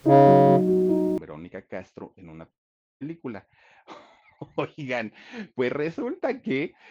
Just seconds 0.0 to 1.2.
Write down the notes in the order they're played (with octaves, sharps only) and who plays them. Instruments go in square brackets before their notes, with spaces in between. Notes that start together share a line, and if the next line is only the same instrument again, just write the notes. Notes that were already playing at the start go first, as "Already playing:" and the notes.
[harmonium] C#3 [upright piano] D#4
[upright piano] F#3
F#3
F#4
D#4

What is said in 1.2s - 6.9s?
Verónica Castro en una película. Oigan, pues resulta que,